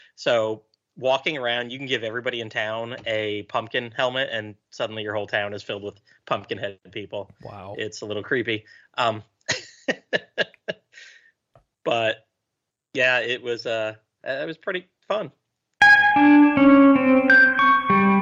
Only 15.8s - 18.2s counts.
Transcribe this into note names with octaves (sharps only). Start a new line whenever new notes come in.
G#5
D4
C#4
C4
G6
C#6
G3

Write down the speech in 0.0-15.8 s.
So walking around, you can give everybody in town a pumpkin helmet, and suddenly your whole town is filled with pumpkin headed people. Wow. It's a little creepy. Um, but yeah, it was uh, it was pretty fun,